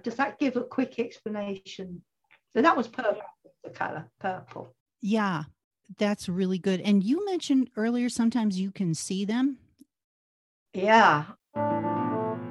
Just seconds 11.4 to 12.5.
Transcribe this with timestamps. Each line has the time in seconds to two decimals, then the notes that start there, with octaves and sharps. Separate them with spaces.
11.56 A2 D4
11.70 E3
11.83 F3 D4
11.96 B2
12.10 A3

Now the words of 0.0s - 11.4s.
Does that give a quick explanation? So that was purple, the color purple. Yeah, that's really good. And you mentioned earlier sometimes you can see them. Yeah.